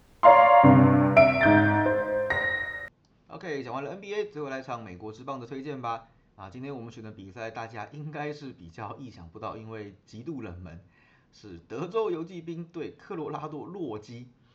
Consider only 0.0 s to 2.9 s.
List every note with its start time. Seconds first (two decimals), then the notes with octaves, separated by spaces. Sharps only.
0.23 C#5 D5 F5 A#5 C6
0.63 G2 C3
1.16 E5 D7
1.41 G#2 G6 A6
1.86 C5
2.30 A#6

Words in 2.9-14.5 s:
OK，讲完了 NBA，最后来场美国之棒的推荐吧。啊，今天我们选的比赛大家应该是比较意想不到，因为极度冷门。是德州游骑兵对科罗拉多洛基。